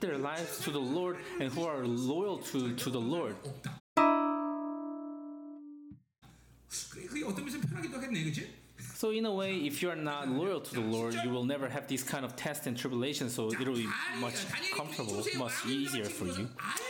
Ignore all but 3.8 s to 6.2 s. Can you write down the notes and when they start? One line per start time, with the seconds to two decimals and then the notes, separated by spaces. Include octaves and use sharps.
3.97 D4 E4 D#5 A#5 D6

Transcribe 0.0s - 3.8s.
their lives to the Lord and who are loyal to, to the Lord.